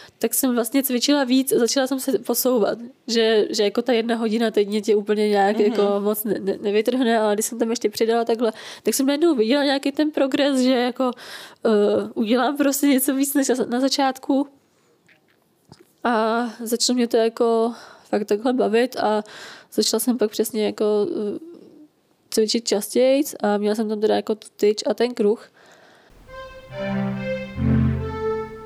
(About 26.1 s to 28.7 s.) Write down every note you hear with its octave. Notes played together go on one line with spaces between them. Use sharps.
C5
C3 G3 D5
C5
E2 C3 A3
A4